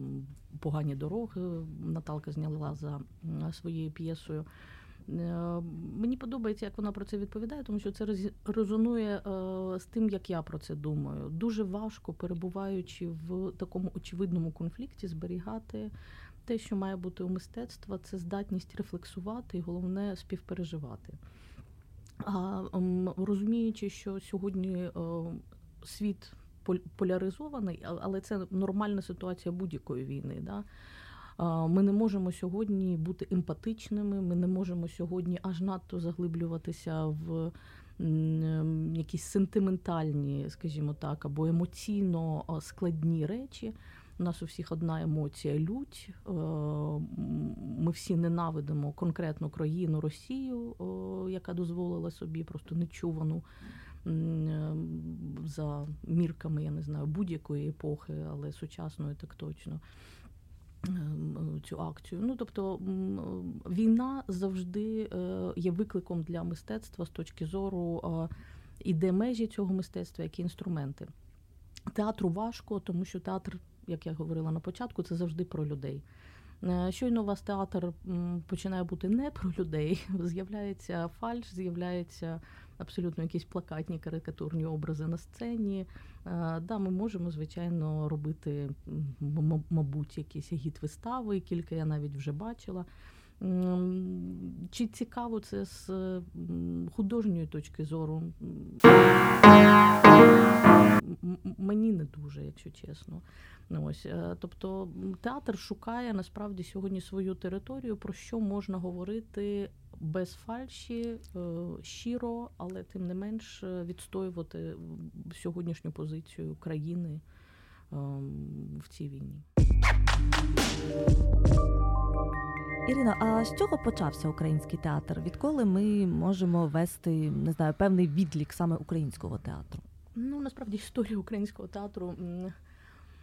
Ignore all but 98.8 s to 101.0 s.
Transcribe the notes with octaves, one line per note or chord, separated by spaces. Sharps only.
C2 A#2 F#3 A#3
G#1 G#2 F#3 G#3
A#1 G#2 D#3 F#3 G#3
A#3
A#1 G#2 F3